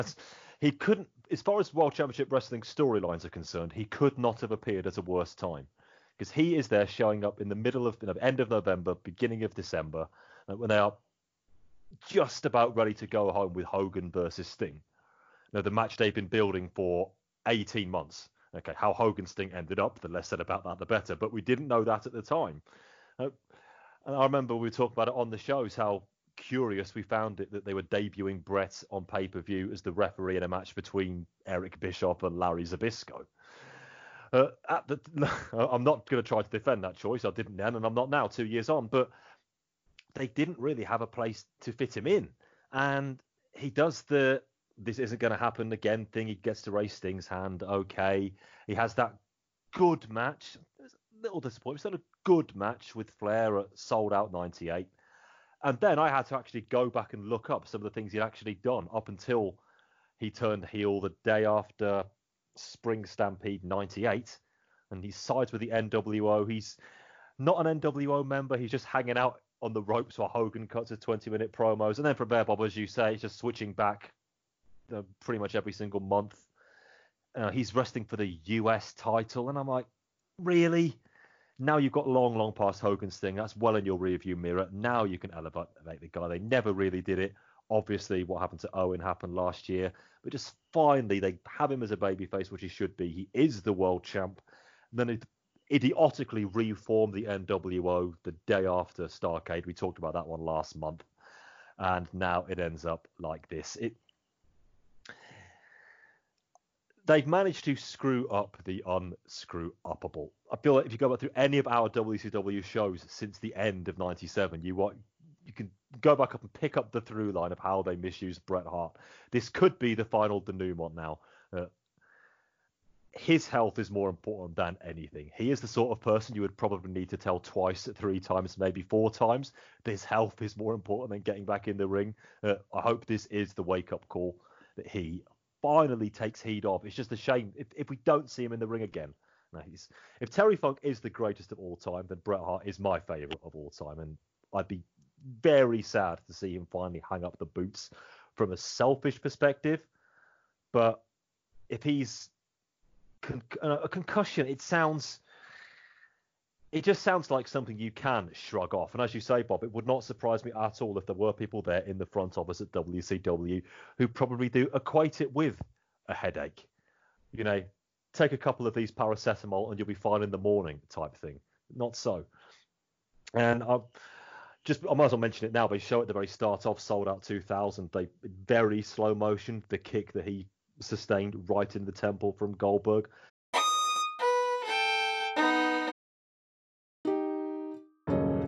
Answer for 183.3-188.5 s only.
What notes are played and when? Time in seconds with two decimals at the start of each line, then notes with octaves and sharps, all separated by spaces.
183.54 D#6
184.19 B4
184.64 A4 G5
185.36 B3 D#4
187.05 D#4 G4
188.07 D#1 F#2 C#3 C#4 D#5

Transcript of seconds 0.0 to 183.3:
he couldn't, as far as World Championship Wrestling storylines are concerned, he could not have appeared at a worse time because he is there showing up in the middle of, you know, end of November, beginning of December, when they are just about ready to go home with Hogan versus Sting know, the match they've been building for 18 months. Okay, how Hogan Sting ended up, the less said about that, the better. But we didn't know that at the time. Uh, and I remember we talked about it on the shows how curious we found it that they were debuting Bret on pay per view as the referee in a match between Eric Bischoff and Larry Zbyszko. Uh, the, I'm not going to try to defend that choice. I didn't then, and I'm not now, two years on. But they didn't really have a place to fit him in, and he does the this isn't going to happen again thing. He gets to raise Sting's hand. Okay. He has that good match. A little disappointment. Still a good match with Flair at Sold Out 98. And then I had to actually go back and look up some of the things he'd actually done up until he turned heel the day after Spring Stampede 98. And he sides with the NWO. He's not an NWO member. He's just hanging out on the ropes while Hogan cuts his 20 minute promos. And then from there, Bob, as you say, he's just switching back uh, pretty much every single month. Uh, he's wrestling for the US title, and I'm like, really? Now you've got long, long past Hogan's thing. That's well in your rearview mirror. Now you can elevate the guy. They never really did it. Obviously, what happened to Owen happened last year, but just finally they have him as a babyface, which he should be. He is the world champ. And then it idiotically reformed the NWO the day after Starcade. We talked about that one last month, and now it ends up like this. It they've managed to screw up the unscrew upable. I feel like if you go back through any of our WCW shows since the end of '97, you want you can go back up and pick up the through line of how they misused Bret Hart. This could be the final denouement now. Uh, his health is more important than anything. He is the sort of person you would probably need to tell twice, three times, maybe four times. His health is more important than getting back in the ring. Uh, I hope this is the wake up call that he finally takes heed of. It's just a shame if, if we don't see him in the ring again. No, if Terry Funk is the greatest of all time, then Bret Hart is my favourite of all time, and I'd be very sad to see him finally hang up the boots from a selfish perspective. But if he's con- a concussion, it sounds it just sounds like something you can shrug off. And as you say, Bob, it would not surprise me at all if there were people there in the front office at WCW who probably do equate it with a headache. You know, take a couple of these paracetamol and you'll be fine in the morning type thing. Not so. And I just I might as well mention it now. They show at the very start of Sold Out 2000. They very slow motion the kick that he sustained right in the temple from Goldberg.